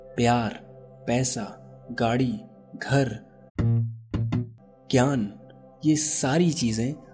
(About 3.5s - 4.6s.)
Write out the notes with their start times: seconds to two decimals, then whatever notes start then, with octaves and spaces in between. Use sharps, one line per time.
3.59 A#2
4.14 A#2
4.32 B2